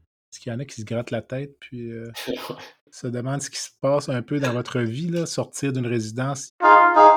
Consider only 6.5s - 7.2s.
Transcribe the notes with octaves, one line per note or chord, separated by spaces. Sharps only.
D#4 F4 G#4 F5
D#4 G#4 F5